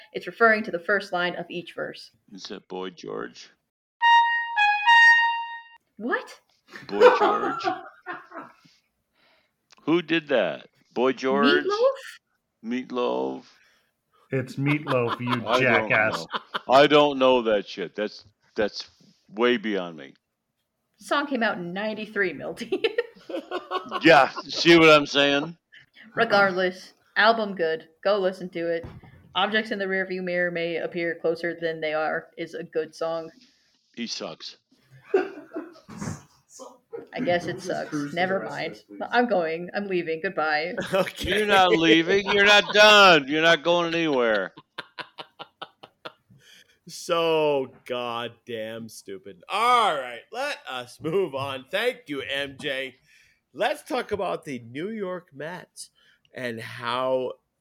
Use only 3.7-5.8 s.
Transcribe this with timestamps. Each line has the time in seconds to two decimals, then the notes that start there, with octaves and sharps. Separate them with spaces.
4.02 A#5
4.58 G#5
4.86 A#5